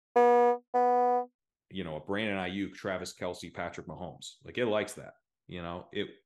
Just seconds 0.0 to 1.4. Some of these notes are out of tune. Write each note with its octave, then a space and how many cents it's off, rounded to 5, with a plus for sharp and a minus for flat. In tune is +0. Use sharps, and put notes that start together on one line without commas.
B3 -35
B3 -5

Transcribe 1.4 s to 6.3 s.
you know a Brandon Aiyuk, Travis Kelce, Patrick Mahomes. Like it likes that. You know it